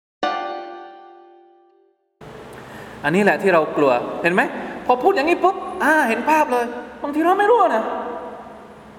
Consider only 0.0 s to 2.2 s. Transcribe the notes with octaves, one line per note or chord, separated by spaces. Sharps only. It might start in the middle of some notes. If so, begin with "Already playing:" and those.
F4 G4 D5 F#5 A5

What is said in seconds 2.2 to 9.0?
อันนี้แหละที่เรากลัวเห็นไหมพอพูดอย่างนี้ปุ๊บอ่าเห็นภาพเลยบางทีเราไม่รู้นะ